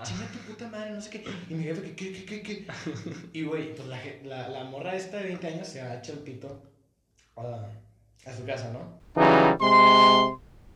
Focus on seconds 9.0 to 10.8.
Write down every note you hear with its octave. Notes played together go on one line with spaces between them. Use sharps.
C#3 E3 F#3 G3 D#4
C3 G#3 C6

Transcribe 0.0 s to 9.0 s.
Chinga tu puta madre, no sé qué. Y mi jefe, ¿qué, qué, qué, qué? qué? Y, güey, pues la, la, la morra esta de 20 años se va a echar el pito a, a su casa, ¿no?